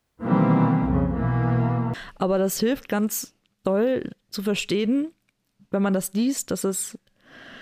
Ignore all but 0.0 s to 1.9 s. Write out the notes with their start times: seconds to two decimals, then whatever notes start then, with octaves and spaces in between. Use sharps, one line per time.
0.22 B2 D#3 E3 G3 A#3 C4
0.84 B1 F2 C#3
1.12 B2 E3 A#3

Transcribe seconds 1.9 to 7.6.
aber das hilft ganz doll zu verstehen, wenn man das liest, dass es